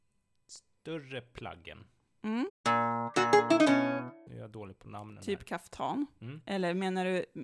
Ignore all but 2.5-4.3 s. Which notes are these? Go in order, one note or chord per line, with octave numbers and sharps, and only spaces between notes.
A#2
A#2 F#4
G#4
E4
D#4
B2 C#4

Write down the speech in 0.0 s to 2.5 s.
större plaggen? Mm.